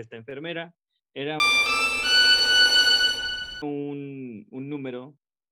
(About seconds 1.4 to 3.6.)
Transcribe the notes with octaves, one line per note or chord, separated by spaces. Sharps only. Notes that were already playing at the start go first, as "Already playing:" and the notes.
Already playing: D6
E6
F#6
F#6